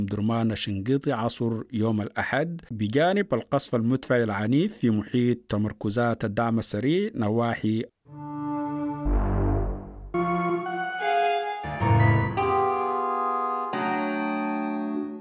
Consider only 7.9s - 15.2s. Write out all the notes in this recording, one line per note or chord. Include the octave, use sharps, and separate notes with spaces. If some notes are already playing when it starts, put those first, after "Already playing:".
D3 D4
G1
F3 F4 C#6
F#5
G#4 F5
D2 D5
F#1 F2 A2 A#3 A#5 C#6
F1 G#3 B5 B6
B3 F4 G4 G#4
F#3 A3 D4 F#4 G5 A5 D#6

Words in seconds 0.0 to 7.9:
مدرمان الشنقيطي عصر يوم الأحد بجانب القصف المدفعي العنيف في محيط تمركزات الدعم السريع نواحي